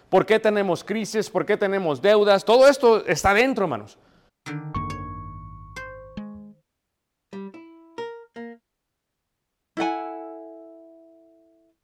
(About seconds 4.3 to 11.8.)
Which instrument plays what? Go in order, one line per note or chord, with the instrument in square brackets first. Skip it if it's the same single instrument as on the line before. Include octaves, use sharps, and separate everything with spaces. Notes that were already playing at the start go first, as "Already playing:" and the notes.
[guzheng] D3 D#3
[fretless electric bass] G#1 F#2 A#3 [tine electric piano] C#6
[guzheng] C#5
C5
[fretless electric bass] G#3
[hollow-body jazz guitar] G3
E4
A#4
A#3
[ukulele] E4 A4 F#5 G#5